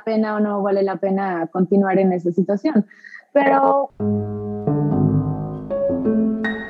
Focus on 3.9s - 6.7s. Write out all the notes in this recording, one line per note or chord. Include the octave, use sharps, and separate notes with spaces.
G#2
D3
G#1
C#5
F2
A3
A#6